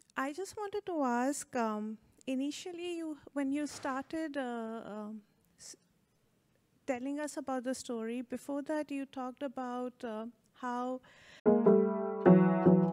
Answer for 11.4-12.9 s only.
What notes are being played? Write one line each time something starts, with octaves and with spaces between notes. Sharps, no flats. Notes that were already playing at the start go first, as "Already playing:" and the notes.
G#3 A#3
G3 A3
E3 F#3
E3 F#3